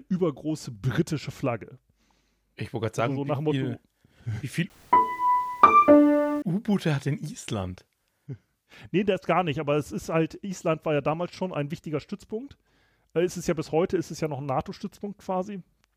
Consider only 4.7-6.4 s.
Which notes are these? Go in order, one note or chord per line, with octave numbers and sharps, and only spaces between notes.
B5
D6
D4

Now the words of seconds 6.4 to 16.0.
U-Boote hat denn Island? Nee, das gar nicht, aber es ist halt, Island war ja damals schon ein wichtiger Stützpunkt. Äh, Es ist ja bis heute, ist es ja noch ein NATO-Stützpunkt quasi.